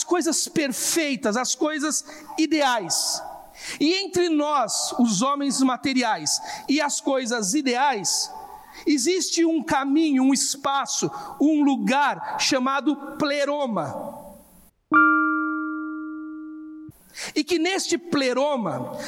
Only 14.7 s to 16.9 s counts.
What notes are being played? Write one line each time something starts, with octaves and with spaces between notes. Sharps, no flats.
D#4 D6 F6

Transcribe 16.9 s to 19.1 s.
e que neste pleroma